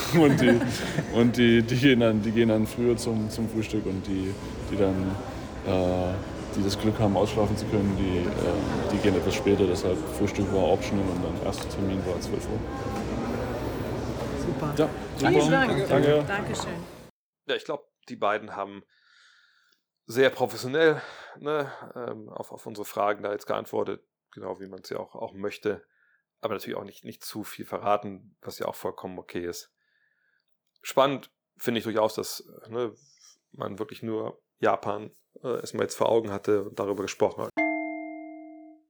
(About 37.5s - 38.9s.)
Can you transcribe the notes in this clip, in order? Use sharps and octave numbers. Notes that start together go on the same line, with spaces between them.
D#4 E5 F5 C7